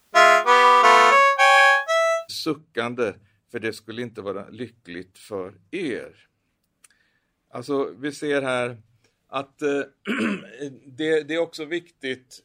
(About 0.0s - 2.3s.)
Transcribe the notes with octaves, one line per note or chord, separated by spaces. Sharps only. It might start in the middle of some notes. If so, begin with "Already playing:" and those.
G#3 F4 E5
B3 G4
A3 B3 F4
C#5
C#5 G5 G#5
E5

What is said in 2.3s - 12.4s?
suckande, för det skulle inte vara lyckligt för er. Alltså, vi ser här att eh, det, det, är också viktigt